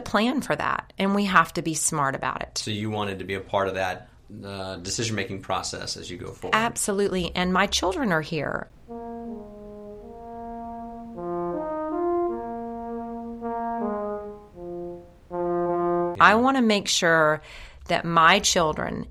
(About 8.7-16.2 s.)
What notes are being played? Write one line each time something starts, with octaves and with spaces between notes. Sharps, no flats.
A#3
G#3
A#3
F3
D#4
F4
A#3
A#3
G#3
F3
F3
F3